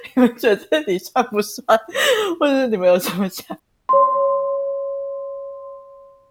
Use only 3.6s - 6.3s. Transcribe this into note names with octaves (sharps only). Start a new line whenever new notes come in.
C#5 C6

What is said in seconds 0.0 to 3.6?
你们觉得这题算不算？或者是你们有什么价